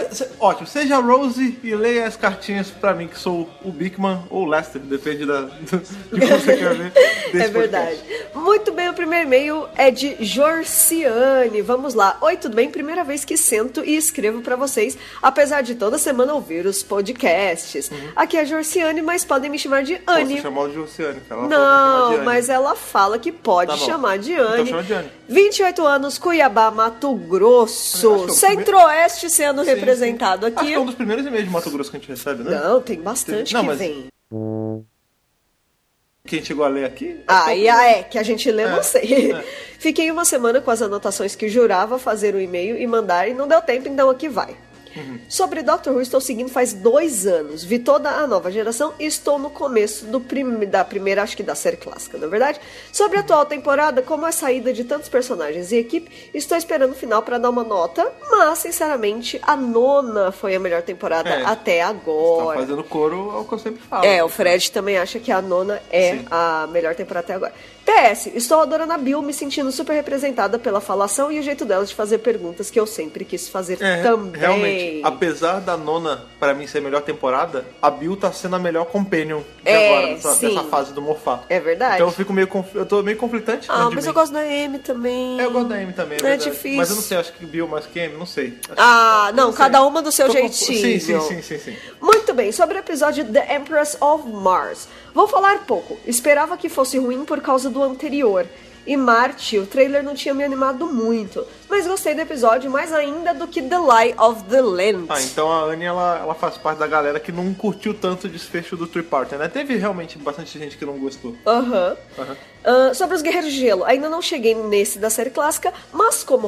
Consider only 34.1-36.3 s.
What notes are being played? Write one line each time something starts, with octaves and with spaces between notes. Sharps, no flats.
A2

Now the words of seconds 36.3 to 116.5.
quem chegou a ler aqui. Ah, e ah, é, que a gente lê, É, não sei. é. Fiquei uma semana com as anotações que jurava fazer o e-mail e mandar e não deu tempo, então aqui vai. Uhum. Sobre Doctor Who, estou seguindo faz dois anos. Vi toda a nova geração e estou no começo do prim- da primeira, acho que da série clássica, na é verdade. Sobre a atual temporada, como a saída de tantos personagens e equipe, estou esperando o final para dar uma nota, mas, sinceramente, a nona foi a melhor temporada É. até Tá agora. fazendo coro ao que eu sempre falo. É, o Fred também acha que a nona é Sim. a melhor temporada até agora. PS, estou adorando a Bill, me sentindo super representada pela falação e o jeito dela de fazer perguntas que eu sempre quis fazer É, também. realmente, apesar da nona, pra mim, ser a melhor temporada, a Bill tá sendo a melhor companion de É, agora, dessa, fase do Mofá. É verdade. Então eu fico meio eu tô meio conflitante. Ah, mas eu gosto da Amy também. É, eu gosto da Amy também, é, É difícil. Mas eu não sei, acho que Bill mais que Amy, não sei. Acho Ah, que- não, sei. cada uma do seu Tô jeitinho. Sim, sim, sim, sim, sim. Muito bem, sobre o episódio The Empress of Mars. Vou falar pouco. Esperava que fosse ruim por causa do anterior. E Marte, o trailer não tinha me animado muito. mas gostei do episódio mais ainda do que The Lie of the Land. Ah, então a Anne, ela, ela faz parte da galera que não curtiu tanto o desfecho do Three Parter, né? Teve realmente bastante gente que não gostou. Aham. Ah, sobre os Guerreiros de Gelo, ainda não cheguei nesse da série clássica, mas como